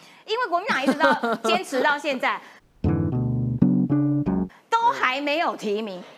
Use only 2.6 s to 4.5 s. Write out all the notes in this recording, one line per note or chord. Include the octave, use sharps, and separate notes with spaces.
F2 G#2 D3 E3
D2 B2
C#3 F#3 B3 D4
C#3 D4
F#1 C#2 F#2